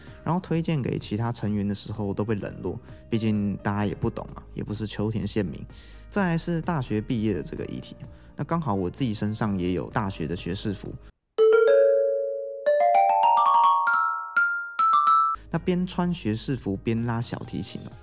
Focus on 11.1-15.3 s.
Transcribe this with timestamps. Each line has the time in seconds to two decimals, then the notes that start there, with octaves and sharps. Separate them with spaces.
11.38 A4
11.53 A#4
11.68 C#5
12.66 D5
12.80 F5
12.95 G5
13.09 A5
13.23 A#5
13.37 D6
13.46 C#6
13.54 A#5
13.64 C#6
13.87 F6
13.94 E6
14.37 F6
14.79 E6
14.93 D6
15.07 E6